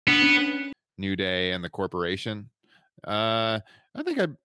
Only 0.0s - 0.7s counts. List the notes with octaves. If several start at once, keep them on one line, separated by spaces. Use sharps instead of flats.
B3 D4
C#4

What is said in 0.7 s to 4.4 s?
New Day, and the Corporation. Uh, I think I,